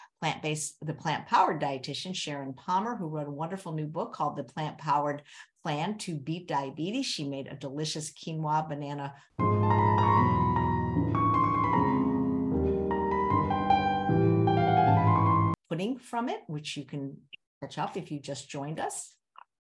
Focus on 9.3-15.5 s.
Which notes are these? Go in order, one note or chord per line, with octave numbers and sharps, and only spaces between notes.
A#1 G#2 F3 G#3 C6
A5
A#5
B5
A5
A#5
C#6
C6
E2 B2 F#3 B5
A#5
A1 G2 D3 F3
C#6
C6
C#6
C6
B5
F2 C#3 F3 G#3 A#5
D#2 D#3 G3
A#5
B5
G1 G2 D#3 C6
G5
G5
A#1 A2 E3 G3
G5
F5
F#5
G#5
A1 G#2 E3 A5
B5
C6
C#6
C6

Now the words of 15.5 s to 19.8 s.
pudding from it, which you can catch up if you just joined us?